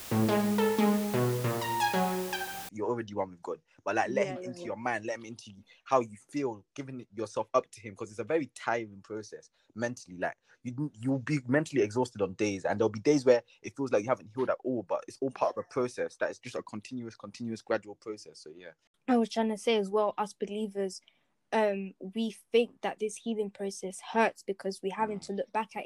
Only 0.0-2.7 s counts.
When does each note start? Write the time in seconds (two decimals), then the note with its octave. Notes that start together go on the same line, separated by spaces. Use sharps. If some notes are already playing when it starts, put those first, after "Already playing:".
0.11 A2
0.29 G#3
0.58 A4
0.78 G#3
1.14 B2
1.44 A#2
1.61 A#5
1.80 G#5
1.94 F#3
2.33 G5